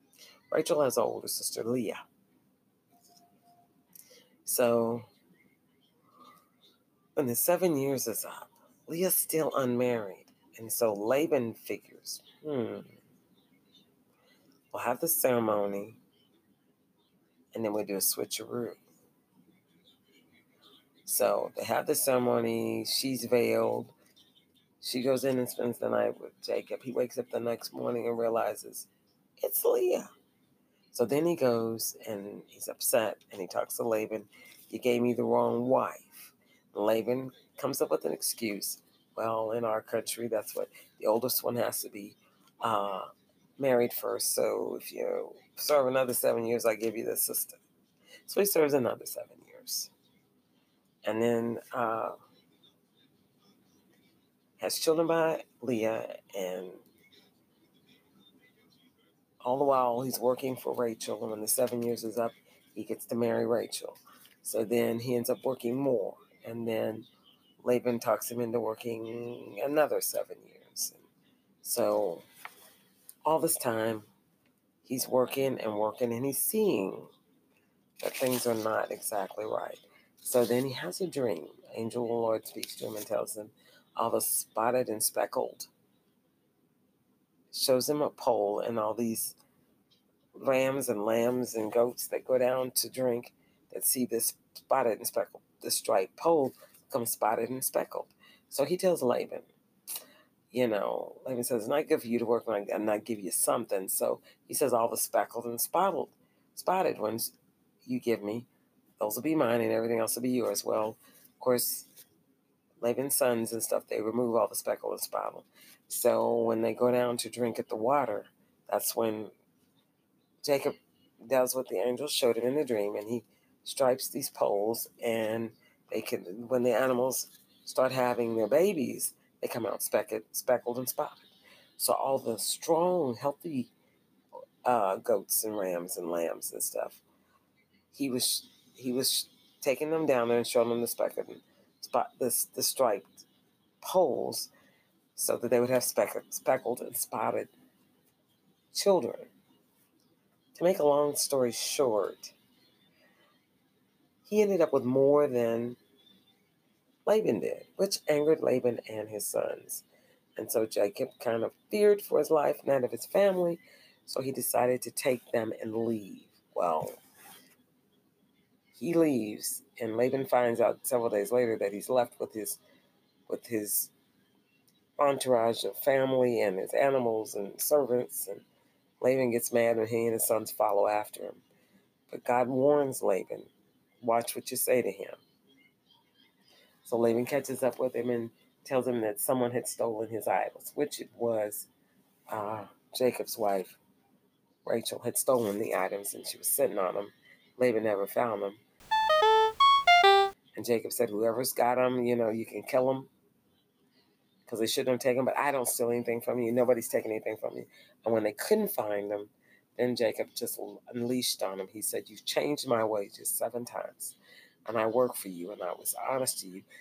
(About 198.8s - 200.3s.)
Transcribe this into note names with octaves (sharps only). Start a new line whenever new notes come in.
A5
D#5
A4
C#6
F5
G4